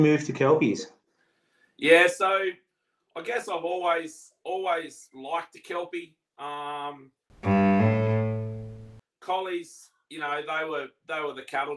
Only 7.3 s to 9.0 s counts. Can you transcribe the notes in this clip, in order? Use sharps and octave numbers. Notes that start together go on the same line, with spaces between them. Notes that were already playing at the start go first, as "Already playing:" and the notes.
G2
A2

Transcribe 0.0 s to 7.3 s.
move to Kelpies? Yeah, so I guess I've always always liked the Kelpie. Um,